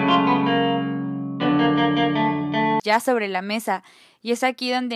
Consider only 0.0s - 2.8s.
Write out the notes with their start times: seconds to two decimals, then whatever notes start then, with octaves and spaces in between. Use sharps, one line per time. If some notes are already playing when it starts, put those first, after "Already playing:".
Already playing: C#2 C#3 F#3 A3
0.08 F4
0.27 B3
0.46 A#3
1.40 F2 D3 F#3 B3
1.59 A#3
1.78 A#3
1.97 A#3
2.15 A3
2.54 A3